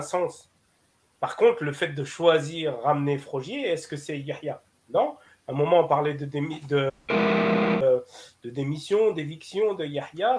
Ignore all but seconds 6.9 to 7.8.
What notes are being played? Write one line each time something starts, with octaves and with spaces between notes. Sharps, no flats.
F3 G3 G#3 B3 E4 A#4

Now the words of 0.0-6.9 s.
un sens par contre le fait de choisir ramener Frogier est-ce que c'est Yahya? Non à un moment, on parlait de,